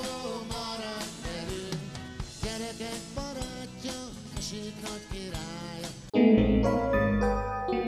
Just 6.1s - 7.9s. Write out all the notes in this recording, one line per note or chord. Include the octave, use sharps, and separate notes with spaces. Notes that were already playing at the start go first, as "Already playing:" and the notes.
G#3 A3 B3 D#4 G#4
A#1 A#2 G#3 C4 D#4
A#4 C#5 F5 B5
G#1 G#3 D#6 A6
B4 G5 D#6
A#3 F#4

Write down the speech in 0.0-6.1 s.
marad velünk. Gyerekek barátja, mesék nagy királya,